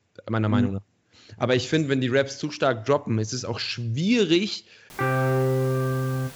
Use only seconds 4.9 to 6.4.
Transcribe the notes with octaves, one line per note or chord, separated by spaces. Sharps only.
C3 G4